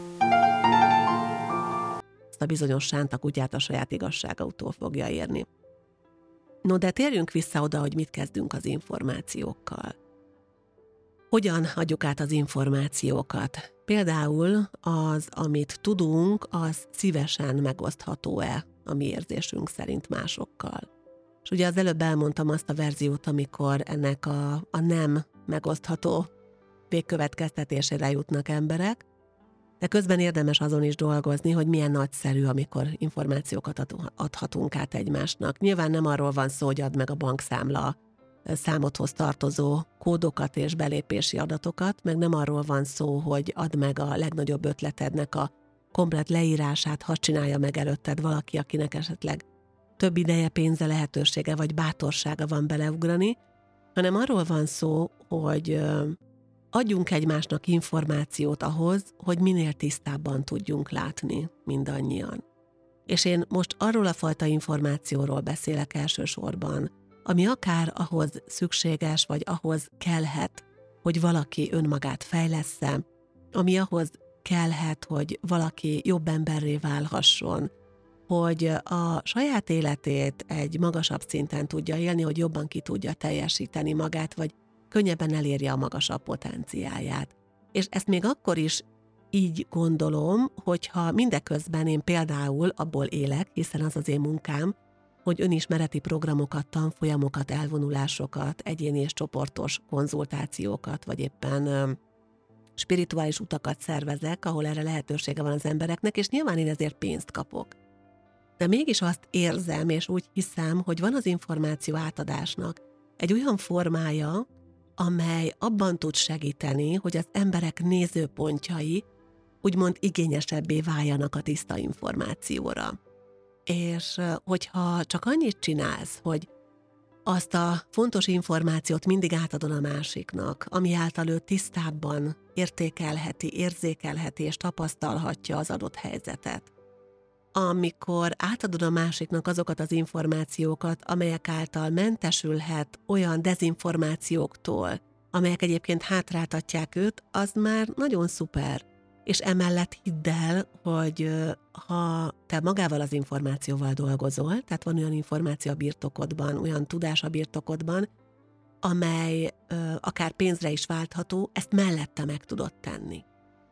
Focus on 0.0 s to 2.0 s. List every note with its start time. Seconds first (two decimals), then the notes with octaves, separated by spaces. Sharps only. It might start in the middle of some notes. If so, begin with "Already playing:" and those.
Already playing: F3
0.20 A#2 G5
0.32 F5
0.43 G5
0.64 A#2 A#5
0.72 A5
0.81 G5
0.90 A5
1.06 A#2 C6
1.50 F3 D6
1.71 D6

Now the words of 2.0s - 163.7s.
azt a bizonyos sánta kutyát a saját igazságautól fogja érni. No, de térjünk vissza oda, hogy mit kezdünk az információkkal. Hogyan adjuk át az információkat? Például az, amit tudunk, az szívesen megosztható-e a mi érzésünk szerint másokkal. És ugye az előbb elmondtam azt a verziót, amikor ennek a, a nem megosztható végkövetkeztetésére jutnak emberek, de közben érdemes azon is dolgozni, hogy milyen nagyszerű, amikor információkat adhatunk át egymásnak. Nyilván nem arról van szó, hogy add meg a bankszámla számodhoz tartozó kódokat és belépési adatokat, meg nem arról van szó, hogy add meg a legnagyobb ötletednek a komplet leírását hadd csinálja meg előtted valaki, akinek esetleg több ideje, pénze, lehetősége vagy bátorsága van beleugrani, hanem arról van szó, hogy adjunk egymásnak információt ahhoz, hogy minél tisztábban tudjunk látni mindannyian. És én most arról a fajta információról beszélek elsősorban, ami akár ahhoz szükséges, vagy ahhoz kellhet, hogy valaki önmagát fejlessze, ami ahhoz kellhet, hogy valaki jobb emberré válhasson, hogy a saját életét egy magasabb szinten tudja élni, hogy jobban ki tudja teljesíteni magát, vagy könnyebben elérje a magasabb potenciáját. És ezt még akkor is így gondolom, hogyha mindeközben én például abból élek, hiszen az az én munkám, hogy önismereti programokat, tanfolyamokat, elvonulásokat, egyéni és csoportos konzultációkat, vagy éppen spirituális utakat szervezek, ahol erre lehetősége van az embereknek, és nyilván én ezért pénzt kapok. De mégis azt érzem, és úgy hiszem, hogy van az információ átadásnak egy olyan formája, amely abban tud segíteni, hogy az emberek nézőpontjai úgymond igényesebbé váljanak a tiszta információra. És hogyha csak annyit csinálsz, hogy azt a fontos információt mindig átadod a másiknak, ami által ő tisztábban értékelheti, érzékelheti és tapasztalhatja az adott helyzetet. Amikor átadod a másiknak azokat az információkat, amelyek által mentesülhet olyan dezinformációktól, amelyek egyébként hátráltatják őt, az már nagyon szuper és emellett hidd el, hogy ha te magával az információval dolgozol, tehát van olyan információ a birtokodban, olyan tudás a birtokodban, amely ö, akár pénzre is váltható, ezt mellette meg tudod tenni.